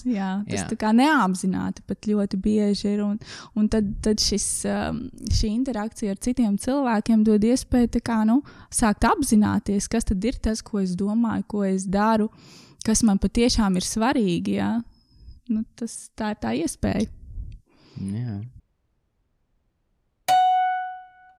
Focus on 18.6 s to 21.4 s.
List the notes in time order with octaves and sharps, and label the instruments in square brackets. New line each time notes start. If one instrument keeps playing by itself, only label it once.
[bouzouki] F#5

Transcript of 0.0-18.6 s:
esmu. Jā, tas Jā. tā kā neapzināti pat ļoti bieži ir. Un, un tad, tad šis, um, šī interakcija ar citiem cilvēkiem dod iespēju tā kā, nu, sākt apzināties, kas tad ir tas, ko es domāju, ko es daru, kas man patiešām ir svarīgi. Jā. Nu, tas, tā ir tā iespēja. Jā.